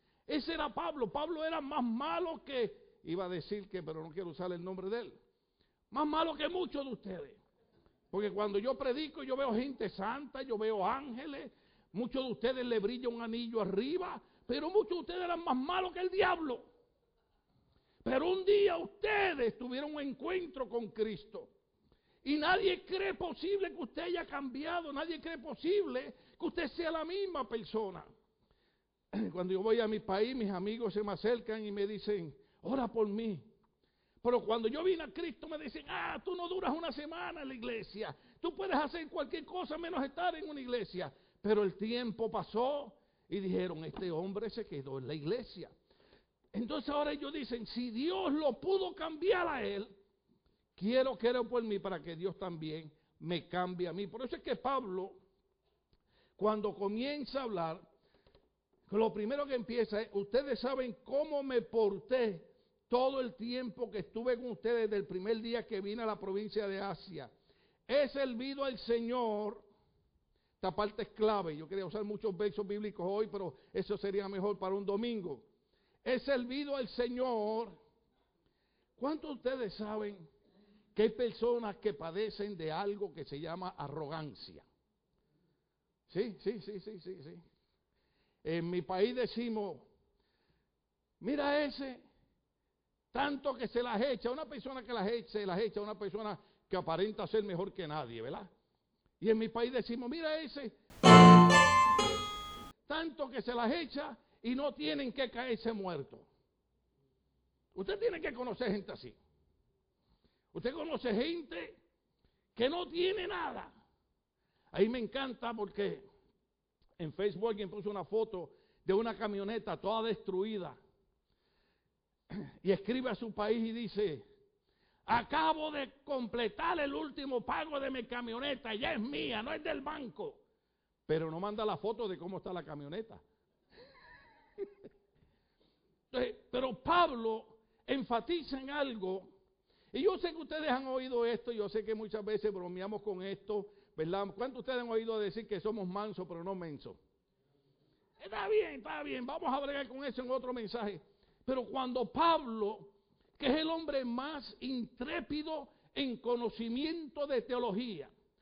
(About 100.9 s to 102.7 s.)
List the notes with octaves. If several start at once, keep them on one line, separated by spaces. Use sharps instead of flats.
A#1 F#4 A4 D5 C6
D5 A5 C6
G#4